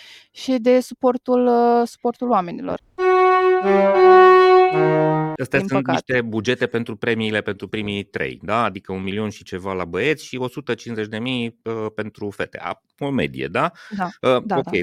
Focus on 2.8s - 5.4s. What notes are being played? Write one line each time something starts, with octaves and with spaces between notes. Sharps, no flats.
F#4
G3
F#4
D#3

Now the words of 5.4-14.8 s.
Astea sunt păcat. niște bugete pentru premiile pentru primii trei, da? adică un milion și ceva la băieți și 150 de mii uh, pentru fete. O medie, da? Da. Uh, da ok, da.